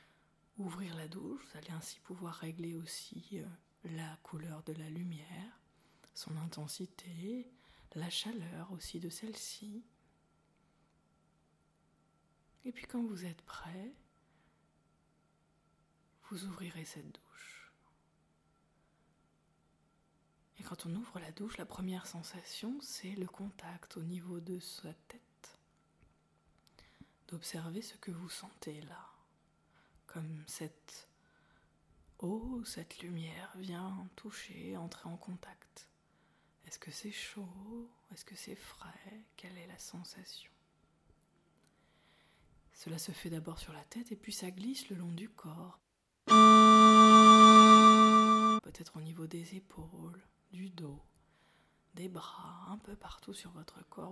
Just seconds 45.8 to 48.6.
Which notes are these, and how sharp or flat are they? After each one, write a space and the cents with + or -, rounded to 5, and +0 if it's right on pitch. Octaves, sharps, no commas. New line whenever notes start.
A3 -15 D6 +0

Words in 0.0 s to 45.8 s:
ouvrir la douche. Vous allez ainsi pouvoir régler aussi euh, la couleur de la lumière, son intensité, la chaleur aussi de celle-ci. Et puis quand vous êtes prêt, vous ouvrirez cette douche. Et quand on ouvre la douche, la première sensation, c'est le contact au niveau de sa tête. D'observer ce que vous sentez là, comme cette eau, cette lumière vient toucher, entrer en contact. Est-ce que c'est chaud? Est-ce que c'est frais? Quelle est la sensation? Cela se fait d'abord sur la tête et puis ça glisse le long du corps,